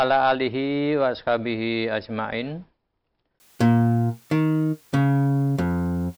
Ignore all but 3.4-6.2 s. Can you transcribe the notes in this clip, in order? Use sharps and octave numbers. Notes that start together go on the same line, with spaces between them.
A#2
D#3
C#3
F2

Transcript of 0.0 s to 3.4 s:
ala alihi wa ashabihi ajmain.